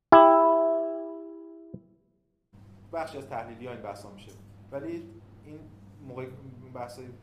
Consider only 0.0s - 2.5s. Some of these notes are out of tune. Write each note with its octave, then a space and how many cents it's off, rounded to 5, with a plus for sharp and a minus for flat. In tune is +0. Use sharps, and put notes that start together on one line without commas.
E4 +0 G4 +25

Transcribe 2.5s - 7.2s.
بخشی از تحلیلی ها این بحثا میشه. ولی این موقع بحث